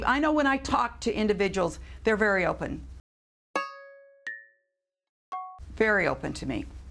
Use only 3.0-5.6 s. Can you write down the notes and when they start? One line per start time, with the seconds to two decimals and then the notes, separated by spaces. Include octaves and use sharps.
3.56 C#5 D#6 E7 F7
4.27 A6 A#6
5.32 F#5 C#6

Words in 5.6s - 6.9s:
very open to me.